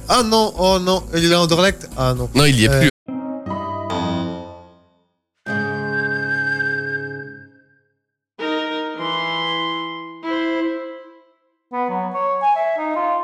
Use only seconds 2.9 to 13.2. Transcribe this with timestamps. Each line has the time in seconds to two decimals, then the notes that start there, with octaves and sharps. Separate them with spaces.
3.08 C4 C#4 D#4
3.46 G2 G3 E4 D#5 B5
3.90 F2
5.46 G#2 C#3 G#3 G6
8.39 D#4 A#4
8.96 E3 C6
10.23 E4 C5
11.72 B3
11.89 F#3
12.14 C#5
12.42 G#5
12.56 E5
12.77 D#4
12.96 F4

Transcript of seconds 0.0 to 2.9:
Ah non, oh non, il est en Anderlecht. Ah non. Non, il y est Euh, plus.